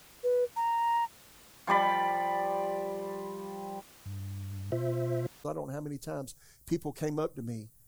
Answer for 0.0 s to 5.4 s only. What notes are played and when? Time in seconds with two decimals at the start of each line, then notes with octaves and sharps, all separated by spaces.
0.24 B4
0.56 A#5
1.67 F3 G3 D5 B5
4.06 G2
4.72 B2 F4 C5 E5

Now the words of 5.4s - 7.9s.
I don't know how many times people came up to me